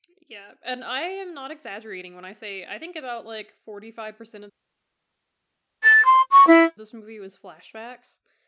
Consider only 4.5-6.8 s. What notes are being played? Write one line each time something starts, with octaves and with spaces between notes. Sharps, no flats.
A6
C6
C#6
E4